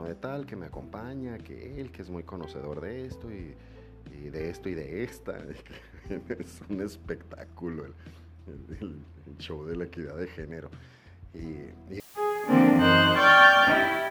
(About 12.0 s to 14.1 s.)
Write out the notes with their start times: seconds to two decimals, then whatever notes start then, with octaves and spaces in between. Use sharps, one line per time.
12.15 G#4
12.46 D3 F3 A#3 C4 D4
12.76 F#2 E3 D#4 A#4 C5 F#6
13.16 D5 G5 C#6 F6 G6 A6
13.65 E4 G4